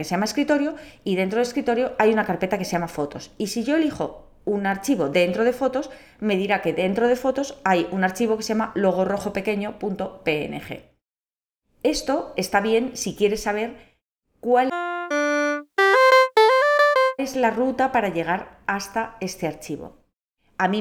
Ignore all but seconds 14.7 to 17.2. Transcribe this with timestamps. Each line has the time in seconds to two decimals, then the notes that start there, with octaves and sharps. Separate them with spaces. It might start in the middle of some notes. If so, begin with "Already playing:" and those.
Already playing: F4
15.11 D4
15.78 G4
15.95 C5
16.12 C5
16.37 A4
16.49 C5
16.62 D5
16.79 D5
16.95 C5